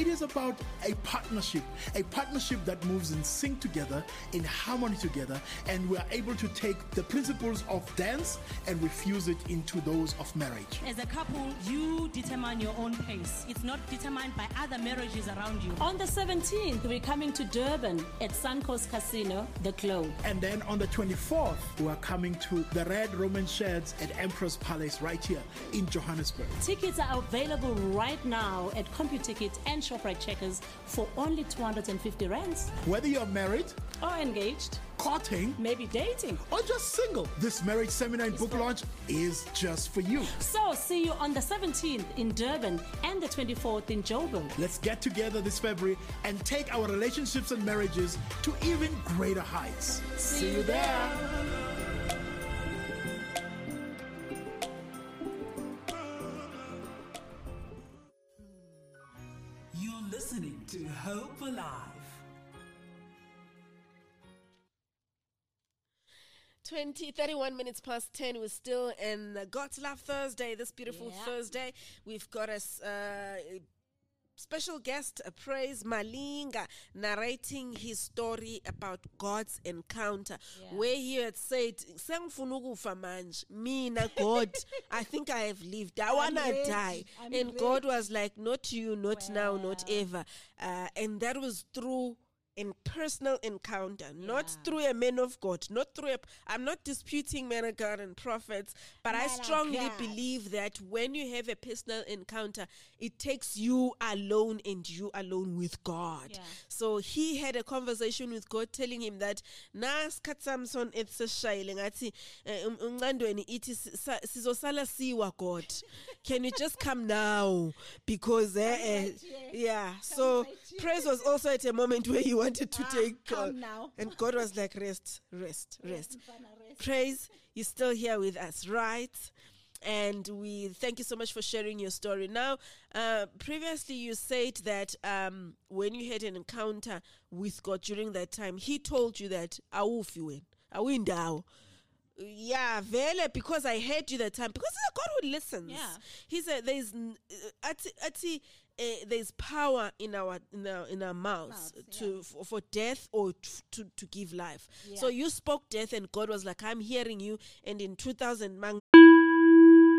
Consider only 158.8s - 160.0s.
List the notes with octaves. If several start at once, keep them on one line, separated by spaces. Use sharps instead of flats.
E4